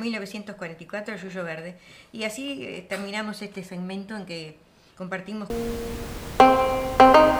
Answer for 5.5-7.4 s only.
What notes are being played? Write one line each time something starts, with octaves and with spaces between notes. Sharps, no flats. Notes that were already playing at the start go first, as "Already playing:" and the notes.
Already playing: A#3
C4
C4
D#4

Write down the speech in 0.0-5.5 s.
1944, Yuyo Verde. Y así eh, terminamos este segmento en que compartimos